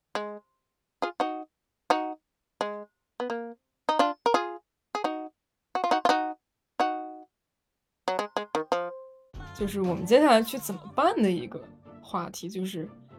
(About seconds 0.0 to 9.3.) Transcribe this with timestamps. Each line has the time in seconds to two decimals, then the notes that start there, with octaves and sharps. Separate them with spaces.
0.15 G#3
1.02 F4 G#4
1.20 D#4 F#4
1.90 D#4 F#4
2.61 G#3
3.20 B3
3.30 A#3
3.89 D#4
3.99 D4 F4
4.26 A#4
4.34 F4 G#4
4.95 G#4
5.04 D#4 F#4
5.75 F#4
5.84 F4
5.91 D#4 F#4
6.05 F4
6.09 D#4 F#4
6.80 D#4 F#4
8.08 F#3
8.19 G#3
8.37 G#3
8.55 D#3
8.72 F3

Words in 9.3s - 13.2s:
就是我们接下来去怎么办的一个话题，就是